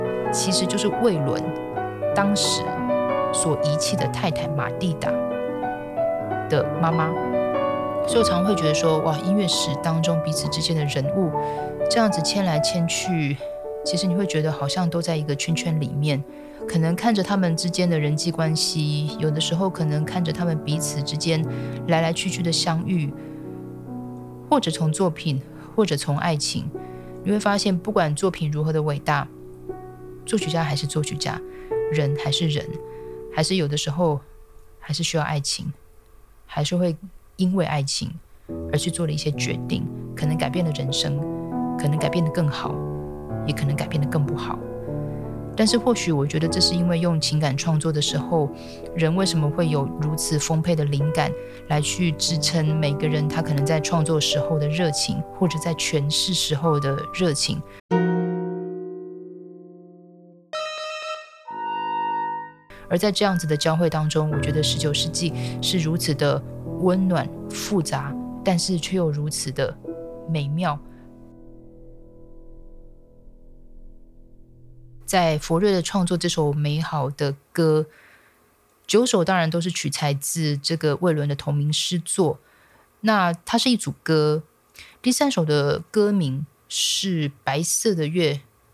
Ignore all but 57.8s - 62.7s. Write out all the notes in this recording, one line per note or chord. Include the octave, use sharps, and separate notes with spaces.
F3 D#4 F#4 A#4
D#5 E6
G#1 B4 A5 A#5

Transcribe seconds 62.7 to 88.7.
而在这样子的交汇当中，我觉得十九世纪是如此的温暖复杂，但是却又如此的美妙。在佛瑞的创作这首美好的歌。九首当然都是取材自这个魏伦的同名诗作，那它是一组歌。第三首的歌名是《白色的月